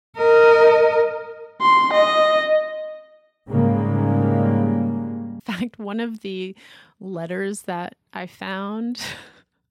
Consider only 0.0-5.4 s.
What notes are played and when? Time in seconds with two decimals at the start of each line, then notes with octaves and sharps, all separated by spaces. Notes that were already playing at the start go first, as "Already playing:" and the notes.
0.17 A#4 D#5
1.62 C6
1.93 D#5
3.48 G#2 C#3 G3 G#3 A#3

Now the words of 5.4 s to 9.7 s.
fact, one of the letters that I found,